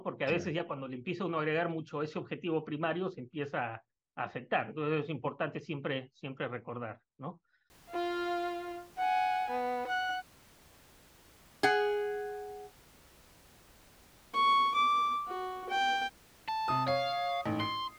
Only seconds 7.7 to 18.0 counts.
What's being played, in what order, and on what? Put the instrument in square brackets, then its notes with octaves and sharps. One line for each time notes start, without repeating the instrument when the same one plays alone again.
[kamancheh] F4 F5
F#5 G#5
B3
F#5 F#6
[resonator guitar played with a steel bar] G#4 F#5
[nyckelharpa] C#6
D6
F#4
G5
[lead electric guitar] A5
[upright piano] C3 D#6
[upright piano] C#5 [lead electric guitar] F5
[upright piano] A1 G#2
[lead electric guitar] C6 [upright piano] C7